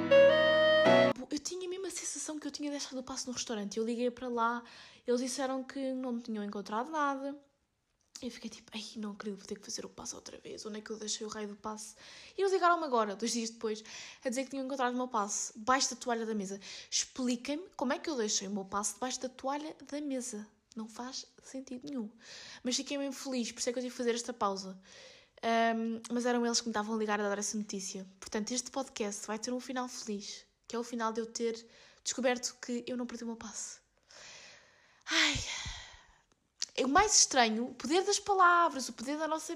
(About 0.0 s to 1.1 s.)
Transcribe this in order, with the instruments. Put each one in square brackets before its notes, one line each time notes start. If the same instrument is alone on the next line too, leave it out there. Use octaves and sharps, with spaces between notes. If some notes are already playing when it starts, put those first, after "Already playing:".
Already playing: [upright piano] G#2 E3 B3 E4
[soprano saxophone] C#5
D#5
[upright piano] B2 F#3 C#4 [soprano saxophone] E5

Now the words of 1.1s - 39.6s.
eu tinha a sensação que eu tinha deixado o passo no restaurante. Eu liguei para lá, eles disseram que não tinham encontrado nada. Eu fiquei tipo, ai, não acredito, vou ter que fazer o passo outra vez. Onde é que eu deixei o raio do passo? E eles ligaram-me agora, dois dias depois, a dizer que tinham encontrado o meu passo debaixo da toalha da mesa. Expliquem-me como é que eu deixei o meu passo debaixo da toalha da mesa. Não faz sentido nenhum. Mas fiquei mesmo feliz, por isso é que eu tive que fazer esta pausa. Um, mas eram eles que me estavam a ligar a dar essa notícia. Portanto, este podcast vai ter um final feliz, que é o final de eu ter descoberto que eu não perdi o meu passo. Ai. É o mais estranho, o poder das palavras, o poder da nossa